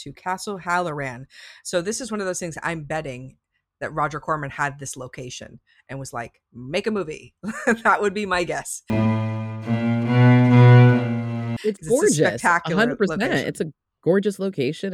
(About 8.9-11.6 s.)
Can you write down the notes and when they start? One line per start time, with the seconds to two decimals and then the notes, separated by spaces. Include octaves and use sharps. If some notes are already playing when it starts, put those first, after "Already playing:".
Already playing: A2
9.63 A#2
10.06 B2
10.50 B2
10.93 A#2